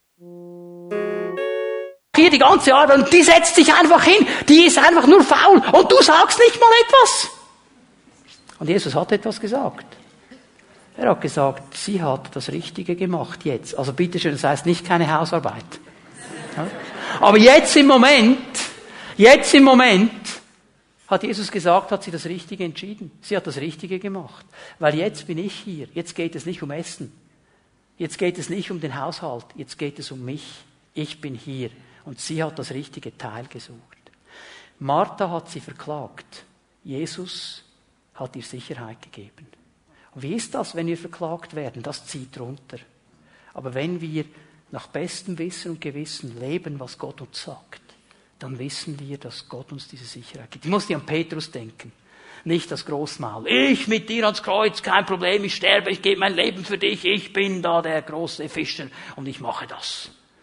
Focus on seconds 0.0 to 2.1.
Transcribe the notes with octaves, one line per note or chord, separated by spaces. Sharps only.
F3
G#3 F#4
A4 C#5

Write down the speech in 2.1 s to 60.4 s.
hier die ganze Arbeit und die setzt sich einfach hin, die ist einfach nur faul und du sagst nicht mal etwas. Und Jesus hat etwas gesagt. Er hat gesagt, sie hat das Richtige gemacht jetzt. Also bitteschön, das heißt nicht keine Hausarbeit. Aber jetzt im Moment, jetzt im Moment hat Jesus gesagt, hat sie das Richtige entschieden. Sie hat das Richtige gemacht. Weil jetzt bin ich hier. Jetzt geht es nicht um Essen. Jetzt geht es nicht um den Haushalt. Jetzt geht es um mich. Ich bin hier. Und sie hat das richtige Teil gesucht. Martha hat sie verklagt. Jesus hat ihr Sicherheit gegeben. Und wie ist das, wenn wir verklagt werden? Das zieht runter. Aber wenn wir nach bestem Wissen und Gewissen leben, was Gott uns sagt, dann wissen wir, dass Gott uns diese Sicherheit gibt. Ich musste an Petrus denken. Nicht das Großmaul. Ich mit dir ans Kreuz, kein Problem, ich sterbe, ich gebe mein Leben für dich, ich bin da der große Fischer und ich mache das.